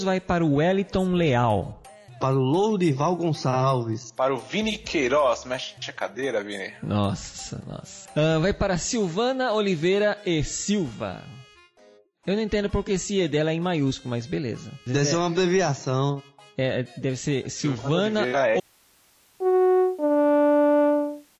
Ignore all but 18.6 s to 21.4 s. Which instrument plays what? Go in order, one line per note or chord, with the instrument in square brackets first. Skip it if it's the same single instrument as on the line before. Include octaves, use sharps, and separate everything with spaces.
[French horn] F#4
D4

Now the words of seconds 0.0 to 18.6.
vai para o Wellington Leal. Para o Lourival Gonçalves. Para o Vini Queiroz. Mexe a cadeira, Vini. Nossa, nossa. Ah, vai para Silvana Oliveira e Silva. Eu não entendo porque esse E dela é em maiúsculo, mas beleza. Deve ser uma abreviação. É, deve ser Silvana Oliveira